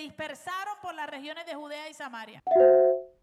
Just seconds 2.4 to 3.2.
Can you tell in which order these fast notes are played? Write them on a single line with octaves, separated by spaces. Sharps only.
F#5 E5 F#4 C5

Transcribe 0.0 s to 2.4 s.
dispersaron por las regiones de Judea y Samaria.